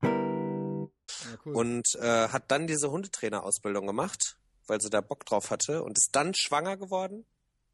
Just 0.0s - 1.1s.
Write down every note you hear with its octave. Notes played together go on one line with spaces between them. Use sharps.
D3 G3 B3 E4 A#4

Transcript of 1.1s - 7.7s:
Ja, cool. und äh, hat dann diese Hundetrainerausbildung gemacht, weil sie da Bock drauf hatte und ist dann schwanger geworden